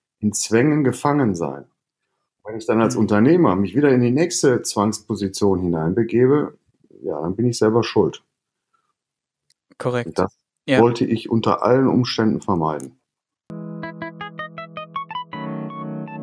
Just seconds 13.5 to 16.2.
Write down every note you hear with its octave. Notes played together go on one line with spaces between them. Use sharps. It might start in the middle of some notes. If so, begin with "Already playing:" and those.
Already playing: E3 G#3
E4
E4
G#4
D#5
E5
D#5
C#6
A5
B5
D#3 F#3 A3 C#4 B5
C#6
A5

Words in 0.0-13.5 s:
in Zwängen gefangen sein. Wenn ich dann als mhm. Unternehmer mich wieder in die nächste Zwangsposition hineinbegebe, ja, dann bin ich selber schuld. Korrekt. Das ja. wollte ich unter allen Umständen vermeiden.